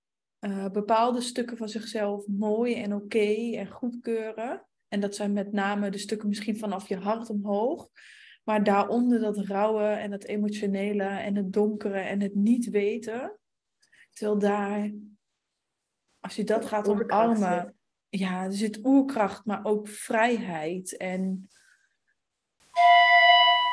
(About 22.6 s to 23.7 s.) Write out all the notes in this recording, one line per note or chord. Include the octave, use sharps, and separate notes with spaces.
F5 B5